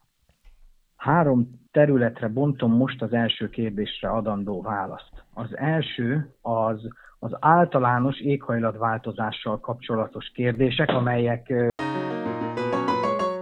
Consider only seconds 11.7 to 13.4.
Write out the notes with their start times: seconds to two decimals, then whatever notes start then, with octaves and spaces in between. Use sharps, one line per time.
11.79 C#3 D#4 D#5
11.94 F#3
12.10 A#3
12.25 A#2
12.41 A#2
12.57 B2 B4
12.72 F#3 C#4 C#5
12.88 A#2 B4 B5
13.03 G#3 C#5 C#6
13.19 F#3 C#5 C#6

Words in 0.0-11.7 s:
Három területre bontom most az első kérdésre adandó választ. Az első az az általános éghajlatváltozással kapcsolatos kérdések, amelyek